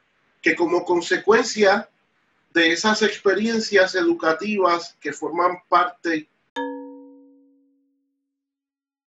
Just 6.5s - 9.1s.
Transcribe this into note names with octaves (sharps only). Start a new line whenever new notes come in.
C#4 B4 A#5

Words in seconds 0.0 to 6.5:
que como consecuencia de esas experiencias educativas que forman parte